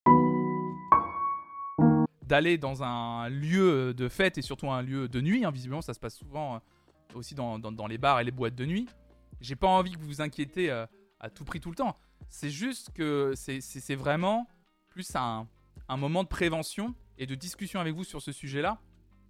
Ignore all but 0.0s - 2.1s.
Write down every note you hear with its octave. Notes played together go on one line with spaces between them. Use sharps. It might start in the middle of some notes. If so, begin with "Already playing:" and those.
D#3 F#3 B3 B5
C#6
D#3 A#3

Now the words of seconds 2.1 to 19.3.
d'aller dans un lieu de fête et surtout un lieu de nuit. Hein. Visiblement, ça se passe souvent euh, aussi dans, les bars et les boîtes de nuit. J'ai pas envie que vous vous inquiétez euh, à tout prix tout le temps. C'est juste que c'est vraiment plus un, un, moment de prévention et de discussion avec vous sur ce sujet-là